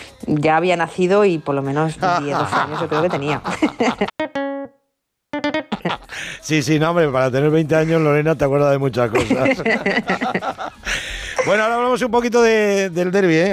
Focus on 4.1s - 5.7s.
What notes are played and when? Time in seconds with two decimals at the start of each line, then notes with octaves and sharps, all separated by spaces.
4.20 D#4
4.35 C#4
5.33 D4
5.44 D4
5.54 D#4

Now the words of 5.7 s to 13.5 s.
Sí, sí, no, hombre, para tener 20 años, Lorena, te acuerdas de muchas cosas. bueno, ahora hablamos un poquito de- del derby, ¿eh?